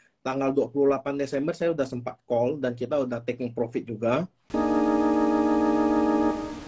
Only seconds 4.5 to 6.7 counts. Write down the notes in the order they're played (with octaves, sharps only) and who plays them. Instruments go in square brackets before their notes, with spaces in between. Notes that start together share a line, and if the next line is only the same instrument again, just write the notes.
[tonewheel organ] A#3 D4 D#4 G#4